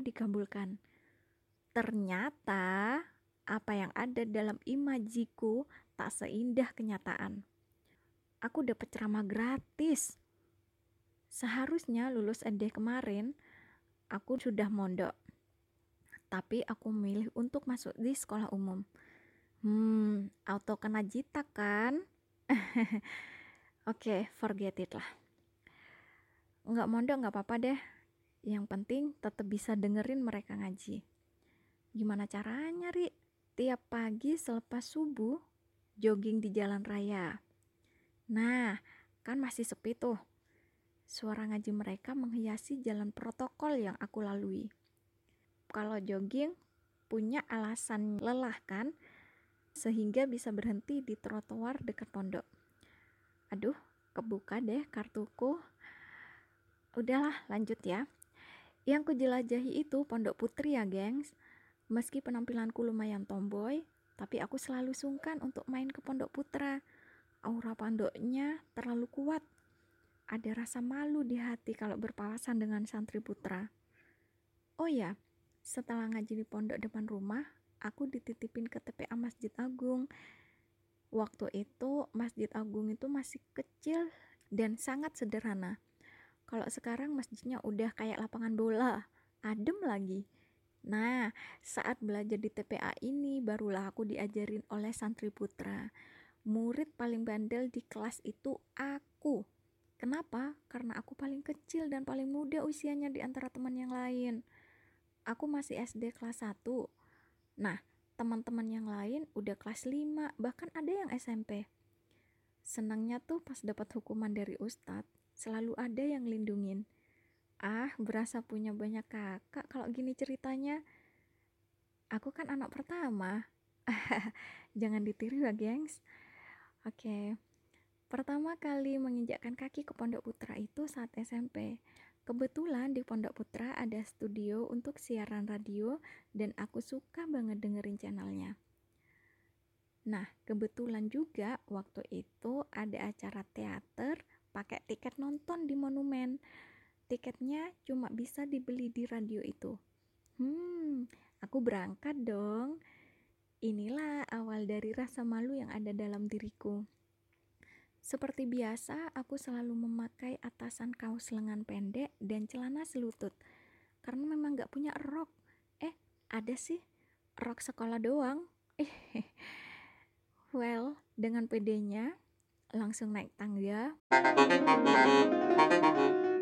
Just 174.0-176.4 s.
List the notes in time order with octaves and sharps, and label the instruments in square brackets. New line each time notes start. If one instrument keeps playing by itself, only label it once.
[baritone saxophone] C3 [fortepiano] F4
[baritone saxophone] C3 [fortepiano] D#4
[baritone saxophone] C#3 [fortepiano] C4
[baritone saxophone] F3 [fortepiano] C#4
[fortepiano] D#4
[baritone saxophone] D#3 [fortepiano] C4
[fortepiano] A#3
[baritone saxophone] C#3 [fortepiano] G#3
[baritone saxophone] C3 [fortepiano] C4
[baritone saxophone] C#3
[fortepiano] D#4
F4
F#4
F4
[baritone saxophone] D#3 [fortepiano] D#4
[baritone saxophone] F3 [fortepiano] F4
[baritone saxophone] D#3 [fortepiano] F4
[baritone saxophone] C#3 [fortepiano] F#4
[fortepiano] F#4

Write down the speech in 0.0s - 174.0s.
dikabulkan. Ternyata apa yang ada dalam imajiku tak seindah kenyataan. Aku dapat ceramah gratis. Seharusnya lulus SD kemarin, aku sudah mondok. Tapi aku memilih untuk masuk di sekolah umum Hmm, auto kena jitak kan? Oke, okay, forget it lah. Nggak mondok nggak apa-apa deh. Yang penting tetap bisa dengerin mereka ngaji. Gimana caranya, Ri? Tiap pagi selepas subuh, jogging di jalan raya. Nah, kan masih sepi tuh. Suara ngaji mereka menghiasi jalan protokol yang aku lalui. Kalau jogging, punya alasan lelah kan? Sehingga bisa berhenti di trotoar dekat pondok. Aduh, kebuka deh kartuku. Udahlah, lanjut ya. Yang kujelajahi itu pondok putri ya, gengs. Meski penampilanku lumayan tomboy, tapi aku selalu sungkan untuk main ke pondok putra. Aura pondoknya terlalu kuat. Ada rasa malu di hati kalau berpawasan dengan santri putra. Oh ya, setelah ngaji di pondok depan rumah, aku dititipin ke TPA Masjid Agung waktu itu Masjid Agung itu masih kecil dan sangat sederhana kalau sekarang masjidnya udah kayak lapangan bola adem lagi Nah, saat belajar di TPA ini barulah aku diajarin oleh santri putra. Murid paling bandel di kelas itu aku. Kenapa? Karena aku paling kecil dan paling muda usianya di antara teman yang lain. Aku masih SD kelas 1. Nah, teman-teman yang lain udah kelas 5, bahkan ada yang SMP. Senangnya tuh pas dapat hukuman dari ustadz, selalu ada yang lindungin. Ah, berasa punya banyak kakak kalau gini ceritanya. Aku kan anak pertama. Jangan ditiru ya, gengs. Oke. Pertama kali menginjakkan kaki ke Pondok Putra itu saat SMP. Kebetulan di Pondok Putra ada studio untuk siaran radio dan aku suka banget dengerin channelnya. Nah, kebetulan juga waktu itu ada acara teater pakai tiket nonton di monumen. Tiketnya cuma bisa dibeli di radio itu. Hmm, aku berangkat dong. Inilah awal dari rasa malu yang ada dalam diriku. Seperti biasa, aku selalu memakai atasan kaos lengan pendek dan celana selutut. Karena memang gak punya rok. Eh, ada sih. Rok sekolah doang. Well, dengan pedenya, langsung naik tangga